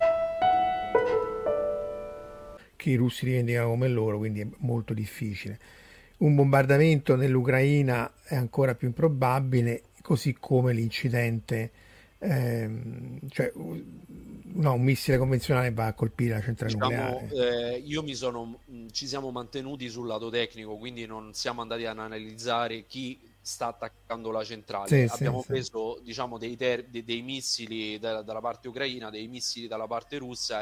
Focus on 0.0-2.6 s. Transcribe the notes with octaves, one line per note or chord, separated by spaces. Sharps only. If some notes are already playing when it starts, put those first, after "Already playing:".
Already playing: E5
F#5
B4
A4
D5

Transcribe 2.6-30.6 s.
che i russi rivendicano come loro, quindi è molto difficile. Un bombardamento nell'Ucraina è ancora più improbabile, così come l'incidente, ehm, cioè no, un missile convenzionale va a colpire la centrale diciamo, nucleare. Eh, io mi sono, ci siamo mantenuti sul lato tecnico, quindi non siamo andati ad analizzare chi sta attaccando la centrale. Sì, Abbiamo sì, preso sì. Diciamo, dei, ter- dei, dei, missili da- dalla parte ucraina, dei missili dalla parte russa